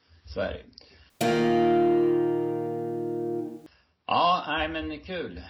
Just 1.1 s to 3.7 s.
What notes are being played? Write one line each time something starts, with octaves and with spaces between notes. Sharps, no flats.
A#2 D#3 A#3 D#4 F4